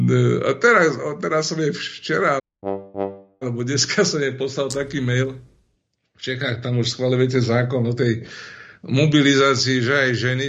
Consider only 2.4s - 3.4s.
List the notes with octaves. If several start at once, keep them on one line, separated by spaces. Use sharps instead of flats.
G2
G2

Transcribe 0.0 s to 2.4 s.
a teraz, teraz som jej včera,